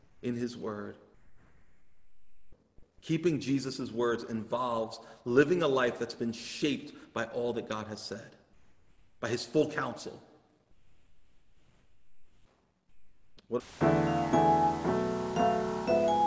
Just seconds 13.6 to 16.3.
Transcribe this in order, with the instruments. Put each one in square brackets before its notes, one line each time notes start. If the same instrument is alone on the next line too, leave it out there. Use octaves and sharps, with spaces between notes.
[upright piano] E2 D3 A3 E4
[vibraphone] F5
[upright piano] E2 D3 A3 E4 [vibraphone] G#5
[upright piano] B1 B2 A3
[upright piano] B1 B2 A3 [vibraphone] F5
[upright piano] G#2 F3 B3 [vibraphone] E5
[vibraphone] G#5